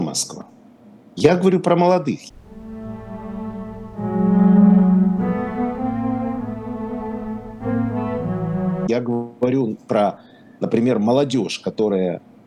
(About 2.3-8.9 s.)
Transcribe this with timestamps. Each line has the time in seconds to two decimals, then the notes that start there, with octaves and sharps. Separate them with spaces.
2.46 G3 A3
2.76 A2
3.37 A2
3.97 A#2 F#3 G#3
4.58 A#2
5.18 A#2 A3 B3
5.79 A2 A#3 C4
6.39 A2 A3 B3
7.00 A2
7.61 A2 A#3 C4
7.91 A3 B3
8.21 A2 E3 F#3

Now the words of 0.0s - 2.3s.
Москва? Я говорю про молодых,